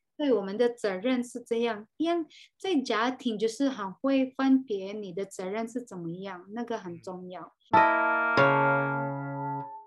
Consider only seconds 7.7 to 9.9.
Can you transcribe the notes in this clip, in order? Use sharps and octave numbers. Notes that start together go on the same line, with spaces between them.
A#3 E4 D#5 A5
C#3 C#5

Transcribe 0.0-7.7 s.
对，我们的责任是这样，一样在家庭就是很会分别你的责任是怎么样，那个很重要。